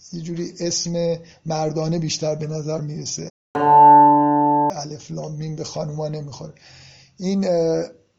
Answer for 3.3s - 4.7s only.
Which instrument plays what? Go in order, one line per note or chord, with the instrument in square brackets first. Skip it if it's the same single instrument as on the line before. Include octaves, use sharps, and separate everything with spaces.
[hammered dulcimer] D3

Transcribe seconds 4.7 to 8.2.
الفلامین به خانوما نمی‌خوره. این